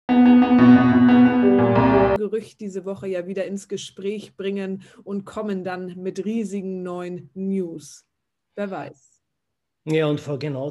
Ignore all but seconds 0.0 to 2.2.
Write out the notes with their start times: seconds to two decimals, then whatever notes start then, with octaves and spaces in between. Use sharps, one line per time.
0.09 B3
0.26 B3
0.42 B3
0.58 B2
0.75 B2
0.92 B2
1.08 B3
1.25 B3
1.42 G3
1.58 A#2
1.75 C2
1.92 G3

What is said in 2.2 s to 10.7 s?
Gerücht diese Woche ja wieder ins Gespräch bringen und kommen dann mit riesigen neuen News. Wer weiß. Ja, und vor genau